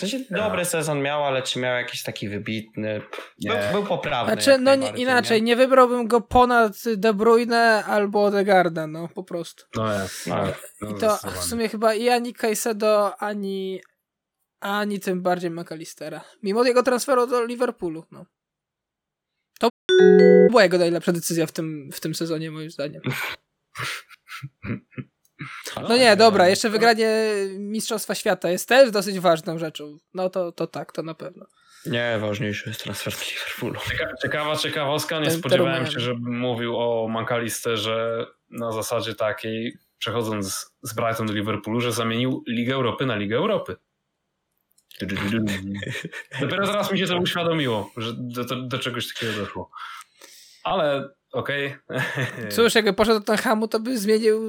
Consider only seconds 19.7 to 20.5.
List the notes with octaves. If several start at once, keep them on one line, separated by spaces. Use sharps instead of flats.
F#4
F#3 G#4
B4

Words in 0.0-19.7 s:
sensie Ja. dobry sezon miał, ale czy miał jakiś taki wybitny? Był, Nie. był poprawny. Znaczy, no nie, inaczej, nie wybrałbym go ponad De Bruyne albo Odegaarda, no po prostu. No jest. No. tak, no I to w sumie chyba i ani Caicedo, ani, ani tym bardziej McAllistera. Mimo jego transferu do Liverpoolu, no. To